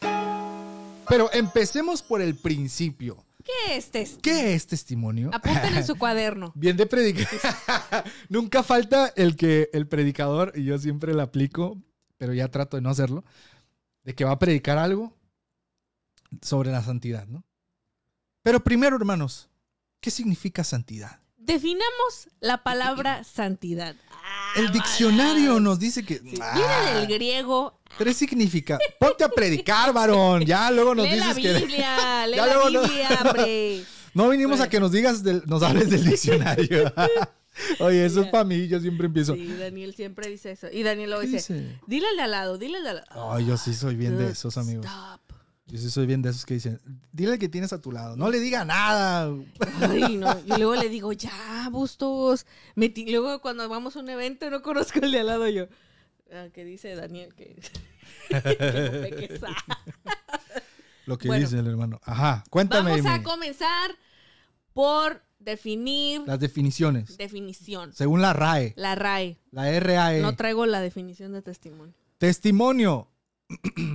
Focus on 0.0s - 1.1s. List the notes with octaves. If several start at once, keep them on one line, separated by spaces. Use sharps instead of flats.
G3 E4 G#4 F#5 G#5